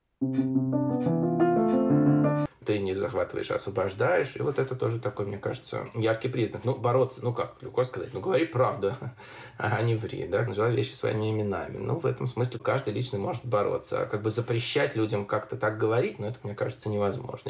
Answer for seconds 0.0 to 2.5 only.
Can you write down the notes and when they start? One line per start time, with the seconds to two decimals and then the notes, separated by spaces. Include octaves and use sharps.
0.21 C3
0.38 C3
0.55 C3
0.72 D4
0.89 B3
1.06 E3
1.23 F4
1.40 F4
1.56 A3
1.73 C4
1.90 D3
2.06 D3
2.24 D4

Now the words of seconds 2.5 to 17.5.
ты не захватываешь, а освобождаешь. И вот это тоже такой, мне кажется, яркий признак. Ну, бороться, ну как, легко сказать, ну говори правду, а не ври, да, называй вещи своими именами. Ну, в этом смысле каждый лично может бороться. А как бы запрещать людям как-то так говорить, ну, это, мне кажется, невозможно.